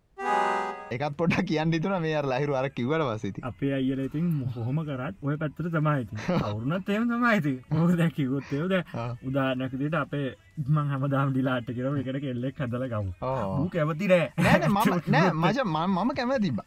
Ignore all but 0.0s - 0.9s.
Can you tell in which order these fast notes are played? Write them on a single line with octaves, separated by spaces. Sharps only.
G4 B3 G#4 G#3 F#3